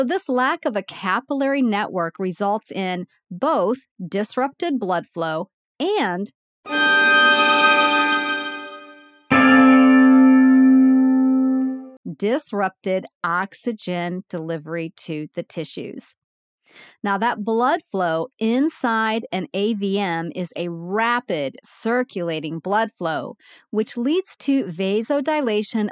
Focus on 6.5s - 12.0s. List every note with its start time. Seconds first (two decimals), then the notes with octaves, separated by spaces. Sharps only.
6.69 D4 G4 D#6 G6
9.32 C4 A4 D5 F5 G#5